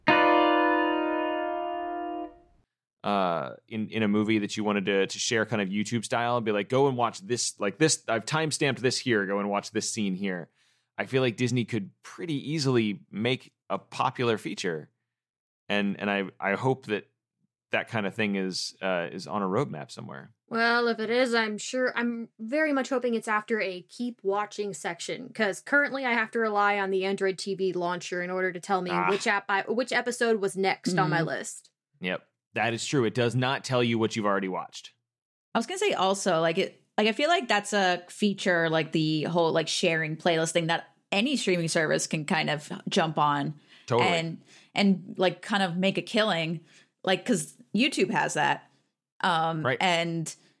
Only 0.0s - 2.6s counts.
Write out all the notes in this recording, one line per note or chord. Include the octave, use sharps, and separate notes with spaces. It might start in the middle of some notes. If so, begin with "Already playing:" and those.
D#4 F4 B4 D5